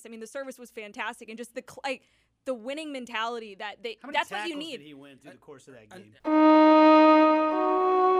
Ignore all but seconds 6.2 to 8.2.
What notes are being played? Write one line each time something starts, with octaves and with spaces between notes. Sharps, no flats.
D#4
F#4